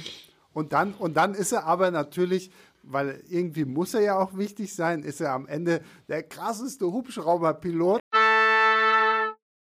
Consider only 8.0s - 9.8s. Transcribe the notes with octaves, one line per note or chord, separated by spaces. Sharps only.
A3 A4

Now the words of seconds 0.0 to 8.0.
Und dann, und dann ist er aber natürlich weil irgendwie muss er ja auch wichtig sein, ist er am Ende der krasseste Hubschrauberpilot,